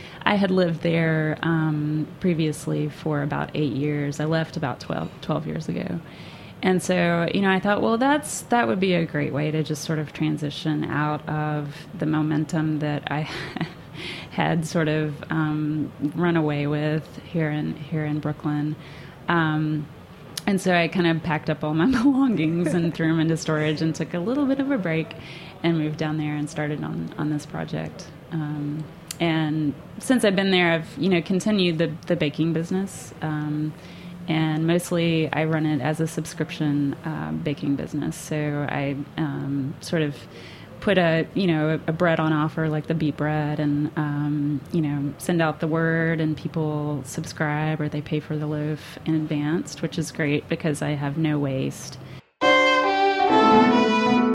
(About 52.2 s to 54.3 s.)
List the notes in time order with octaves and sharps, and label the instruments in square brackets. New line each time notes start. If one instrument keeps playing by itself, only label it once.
[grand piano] D4 F#4 [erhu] C5
[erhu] G4
[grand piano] F#4
[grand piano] C4 E4 [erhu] A4
[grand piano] A3 C4
B3
A3
[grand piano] A3 [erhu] B4
[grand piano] A3
B3
F#4 A4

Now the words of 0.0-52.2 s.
I had lived there um, previously for about eight years. I left about 12, 12, years ago. And so, you know, I thought, well, that's that would be a great way to just sort of transition out of the momentum that I had sort of um, run away with here in here in Brooklyn. Um, and so I kind of packed up all my belongings and threw them into storage and took a little bit of a break and moved down there and started on on this project. Um, and since I've been there, I've you know continued the the baking business, um, and mostly I run it as a subscription uh, baking business. So I um, sort of put a you know a, bread on offer like the beet bread, and um, you know send out the word, and people subscribe or they pay for the loaf in advance, which is great because I have no waste.